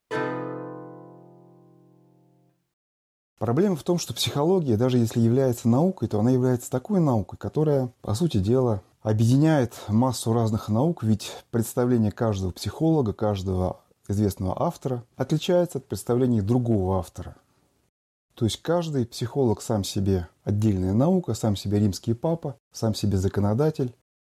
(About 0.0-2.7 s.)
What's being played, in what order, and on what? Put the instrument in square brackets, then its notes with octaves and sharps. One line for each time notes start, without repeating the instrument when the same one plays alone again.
[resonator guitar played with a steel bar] C3 F3 F#3 D#4 A4 B4